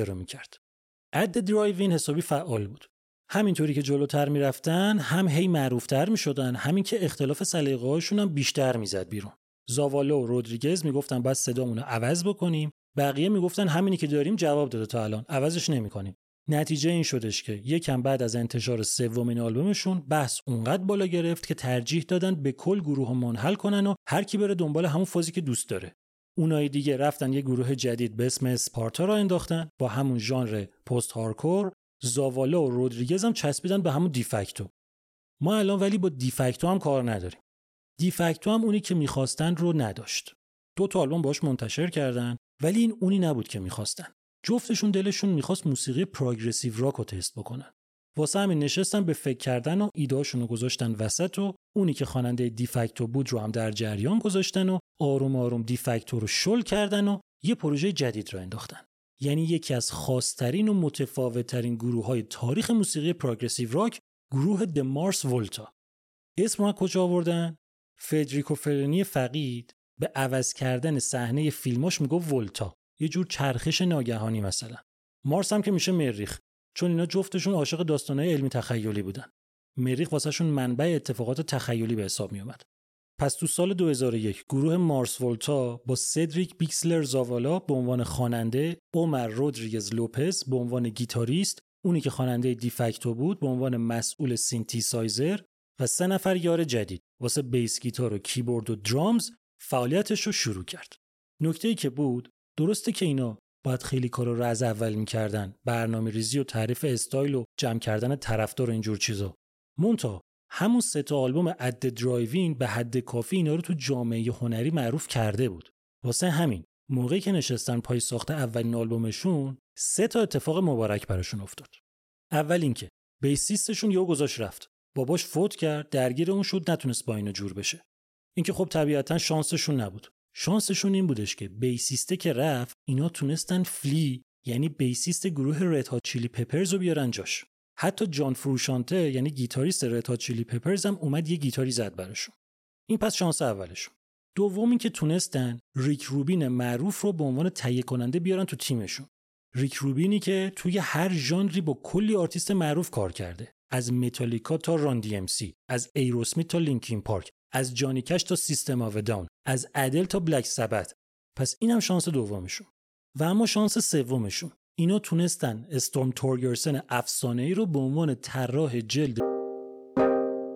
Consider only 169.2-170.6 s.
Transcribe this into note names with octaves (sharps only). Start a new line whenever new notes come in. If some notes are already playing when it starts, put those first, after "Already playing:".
Already playing: C4 G4 A#4 D#5 G5
C4 G4 A#4 D#5 G5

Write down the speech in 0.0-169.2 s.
رو می‌کرد. At the Drive-In حسابی فعال بود. همینطوری که جلوتر می‌رفتن هم هی معروفتر می‌شدن هم اینکه اختلاف سلیقه هم بیشتر می‌زد بیرون. زاوالا و رودریگز می‌گفتن باید صدامون رو عوض بکنیم. بقیه می‌گفتن همینی که داریم جواب داده تا الان. عوضش نمی‌کنیم. نتیجه این شدش که یکم بعد از انتشار سومین آلبومشون بحث اونقدر بالا گرفت که ترجیح دادن به کل گروه منحل کنن و هر کی بره دنبال همون فازی که دوست داره. اونای دیگه رفتن یه گروه جدید به اسم اسپارتا را انداختن با همون ژانر پست هارکور زاوالا و رودریگز هم چسبیدن به همون دیفکتو. ما الان ولی با دیفکتو هم کار نداریم. دیفکتو هم اونی که می‌خواستن رو نداشت. دو تا آلبوم باش منتشر کردن ولی این اونی نبود که می‌خواستن. جفتشون دلشون می‌خواست موسیقی پروگرسیو راک رو تست بکنن. واسه همین نشستن به فکر کردن و ایدهاشون رو گذاشتن وسط و اونی که خواننده دیفکتو بود رو هم در جریان گذاشتن و آروم آروم دیفکتو رو شل کردن و یه پروژه جدید رو انداختن. یعنی یکی از خاصترین و متفاوتترین گروه های تاریخ موسیقی پروگرسیو راک گروه د مارس ولتا اسم کجا آوردن فدریکو فلینی فقید به عوض کردن صحنه فیلماش میگفت volta. یه جور چرخش ناگهانی مثلا. Mars هم که میشه مریخ. چون اینا جفتشون عاشق داستانهای علمی تخیلی بودن. مریخ واسهشون منبع اتفاقات تخیلی به حساب میومد پس تو سال 2001 گروه Mars Volta با سدریک بیکسلر زاوالا به عنوان خواننده، عمر رودریگز لوپز به عنوان گیتاریست، اونی که خواننده De Facto بود به عنوان مسئول سینتی سایزر و سه نفر یار جدید. واسه bass گیتار و کیبورد و drums فعالیتش رو شروع کرد. نکته ای که بود درسته که اینا باید خیلی کارا رو از اول می‌کردن. برنامه ریزی و تعریف استایل و جمع کردن طرفدار و اینجور چیزا. منتها همون سه تا آلبوم At the Drive-In به حد کافی اینا رو تو جامعه هنری معروف کرده بود. واسه همین موقعی که نشستن پای ساخت اولین آلبومشون سه تا اتفاق مبارک براشون افتاد. اول اینکه bassist شون یهو گذاشت رفت. باباش فوت کرد درگیر اون شد نتونست با اینا جور بشه. این که خب طبیعتا شانسشون نبود. شانسشون این بودش که bassist ه که رفت اینا تونستن فلی یعنی bassist گروه Red Hot Chili Peppers رو بیارن جاش. حتی جان فروشانته یعنی گیتاریست Red Hot Chili Peppers هم اومد یه گیتاری زد براشون. این پس شانس اولشون. دوم این که تونستن ریک روبین معروف رو به عنوان تهیه کننده بیارن تو تیمشون. ریک روبینی که توی هر ژانری با کلی آرتیست معروف کار کرده. از متالیکا تا Run-DMC از Aerosmith تا Linkin Park از جانی کش تا System of a Down از ادل تا Black Sabbath. پس اینم شانس دومشون. و اما شانس سومشون. اینا تونستن استورم تورگرسن افسانه ای رو به عنوان طراح جلد